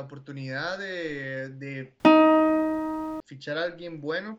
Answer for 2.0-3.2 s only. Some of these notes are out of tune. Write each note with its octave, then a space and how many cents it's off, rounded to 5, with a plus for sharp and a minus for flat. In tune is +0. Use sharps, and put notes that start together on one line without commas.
D#4 +15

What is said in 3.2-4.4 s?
fichar a alguien bueno